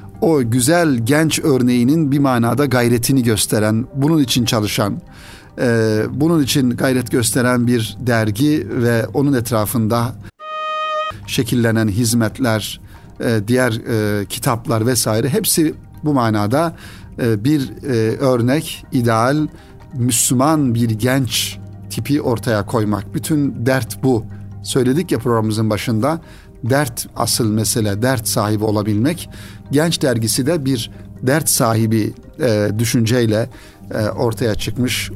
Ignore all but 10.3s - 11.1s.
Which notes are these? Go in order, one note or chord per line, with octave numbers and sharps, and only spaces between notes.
D#5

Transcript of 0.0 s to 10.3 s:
o güzel genç örneğinin bir manada gayretini gösteren, bunun için çalışan, e, bunun için gayret gösteren bir dergi ve onun etrafında